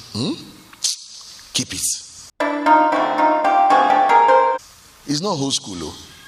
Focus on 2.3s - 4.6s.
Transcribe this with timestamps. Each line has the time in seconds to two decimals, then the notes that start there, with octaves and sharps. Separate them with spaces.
2.40 D4 E4
2.66 D#4 F4
2.92 D3 F3 A3 C4 E4 F#4
3.18 D#4 F4
3.44 F4 G4
3.70 D3 F3 A3 C4 F#4 G#4
3.90 G4 A4
4.09 G#4 A#4
4.28 A#4 C5